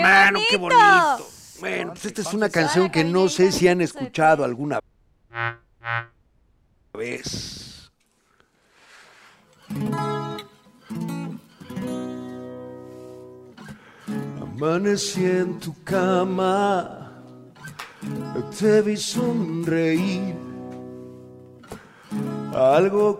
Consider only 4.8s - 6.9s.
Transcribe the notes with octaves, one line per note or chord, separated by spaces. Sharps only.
A#2
A#2